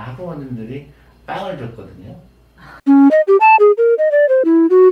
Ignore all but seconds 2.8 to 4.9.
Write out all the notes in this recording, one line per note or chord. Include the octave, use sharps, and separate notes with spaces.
C#4
D#5
G4
A5
G#4
A#4
D#5
D5
C5
E4
F#4